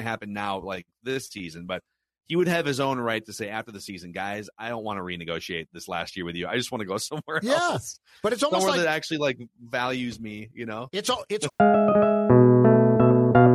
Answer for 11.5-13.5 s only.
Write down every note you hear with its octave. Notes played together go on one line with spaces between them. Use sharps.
G#3 F5
E5
D#5
G#3
E5
B2
A3
B2 E5
B2 F5